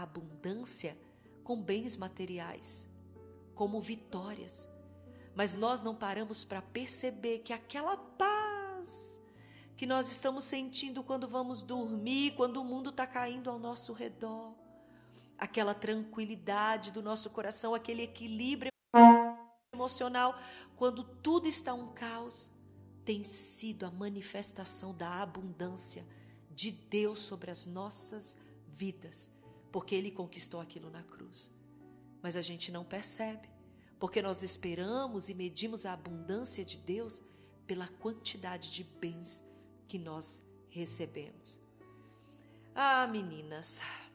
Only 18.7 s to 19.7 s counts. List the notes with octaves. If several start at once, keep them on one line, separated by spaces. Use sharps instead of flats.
A#3